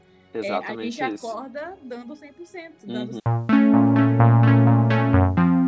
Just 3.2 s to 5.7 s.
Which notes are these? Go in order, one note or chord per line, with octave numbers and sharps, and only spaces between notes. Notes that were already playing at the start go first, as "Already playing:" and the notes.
A#2
A3 C#4
A#2
A3 C#4
A#2
A3 C#4
A#2
A3 C#4
F#2
F3 C4